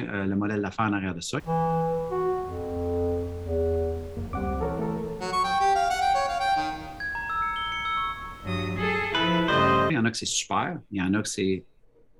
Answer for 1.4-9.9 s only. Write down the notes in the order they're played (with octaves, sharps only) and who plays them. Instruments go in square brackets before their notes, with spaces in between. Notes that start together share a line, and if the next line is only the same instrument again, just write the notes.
[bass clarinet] E3
F#4
F2
E2
[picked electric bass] F1 [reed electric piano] A#3
[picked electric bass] C#2 C4 [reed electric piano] G3 F#5 D6
[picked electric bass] E3 [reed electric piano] A4 A#4 C#5
[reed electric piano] A3 A4 A#4
[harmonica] F#3
C#6
G5
G4
F5
F#5
G5
C#5
F5
G5
D#3
[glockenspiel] G#6
A#5
E6
C#7
G7
C#7
E6
C#6
[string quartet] G2 F#3 D#6
G#4 A4
[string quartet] F3 E4 [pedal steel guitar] B4
[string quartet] G2 C#3 [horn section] G3 A3 D#5 [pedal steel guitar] C5